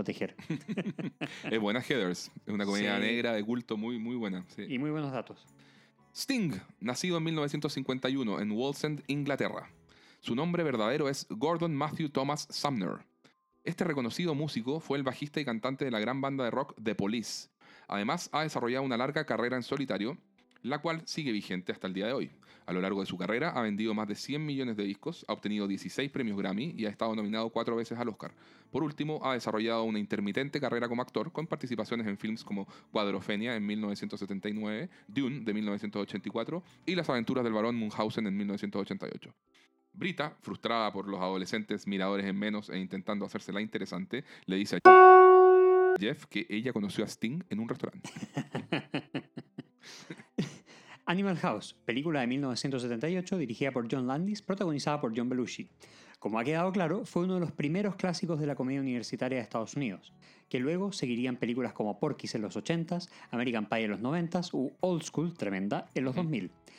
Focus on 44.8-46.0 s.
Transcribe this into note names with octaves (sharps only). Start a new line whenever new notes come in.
F#4 F5 F#5